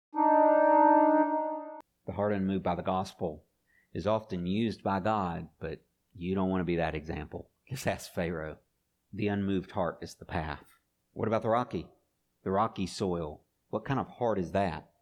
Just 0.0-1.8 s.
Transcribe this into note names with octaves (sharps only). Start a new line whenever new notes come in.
D4 D#4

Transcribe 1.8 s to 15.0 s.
The heart unmoved by the gospel is often used by God, but you don't want to be that example. Just ask Pharaoh. The unmoved heart is the path. What about the rocky? The rocky soil. What kind of heart is that?